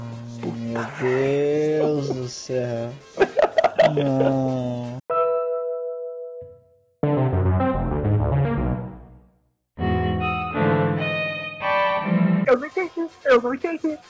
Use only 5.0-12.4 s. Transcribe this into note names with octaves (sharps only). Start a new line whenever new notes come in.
B4 E5 E6
D3
C3
F#2
F#2
C4
F1
D2
G#2
D2
C#3
A#3
B1
E2 G#2 F#4
F#5 D#6 E6
G#2 D3 E3 F3 A3 D4
D#5 D#6
D5 G5 A5 B5 C#6 D6
E3 F3 G3 A3